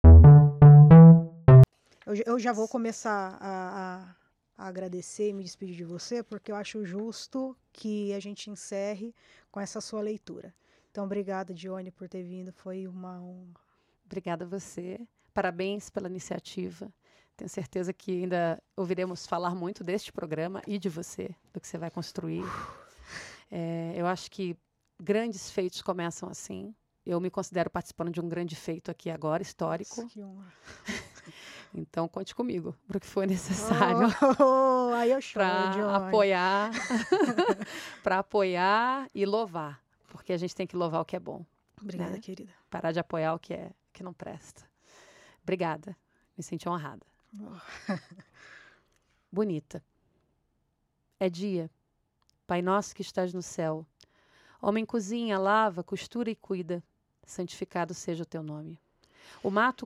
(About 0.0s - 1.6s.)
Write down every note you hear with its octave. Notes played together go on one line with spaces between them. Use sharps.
E2
D3
D3
E3
C3